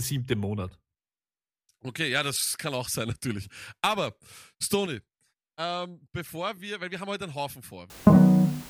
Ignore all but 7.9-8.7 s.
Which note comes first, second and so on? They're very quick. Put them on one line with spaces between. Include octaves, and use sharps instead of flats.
G#3 D#3 F#3 B3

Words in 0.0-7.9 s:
siebte Monat. Okay, ja, das kann auch sein, natürlich. Aber, Stony, ähm, bevor wir, weil wir haben heute einen Haufen vor.